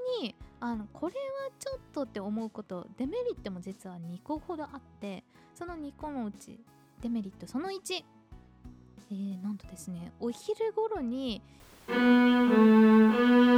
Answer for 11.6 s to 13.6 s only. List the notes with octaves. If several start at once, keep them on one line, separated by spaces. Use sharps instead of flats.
B3
A3
B3